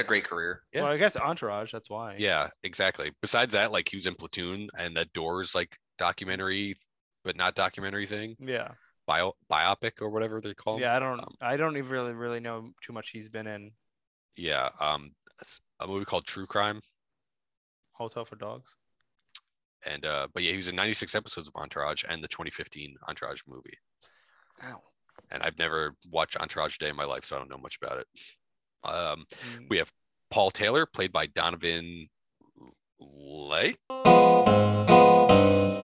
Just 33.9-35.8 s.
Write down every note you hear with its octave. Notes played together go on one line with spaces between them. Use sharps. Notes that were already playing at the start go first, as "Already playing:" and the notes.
Already playing: C4
F3 G#3 B3
G#2 C4
F3 G#3 B3
G2 C4 D#4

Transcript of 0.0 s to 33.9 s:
great career. yeah. Well, I guess Entourage. That's why. Yeah, exactly. Besides that, like he was in Platoon and that Doors like documentary, but not documentary thing, Yeah. bio biopic or whatever they call. 'em. Yeah. I don't. Um, I don't even really really know too much he's been in. yeah. Um, it's a movie called True Crime, Hotel for Dogs. And uh, but yeah, he was in 96 episodes of Entourage and the 2015 Entourage movie. Ow. And I've never watched Entourage day in my life, so I don't know much about it. Um, Mm, we have Paul Taylor, played by Donovan Le-